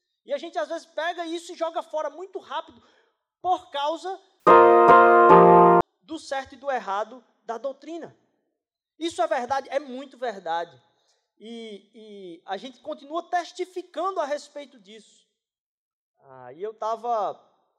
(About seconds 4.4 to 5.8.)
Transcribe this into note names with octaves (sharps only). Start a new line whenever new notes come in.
A#3 F4 C5 D#5
A#3 F4 C5 D#5
F3 A#3 G4 D#5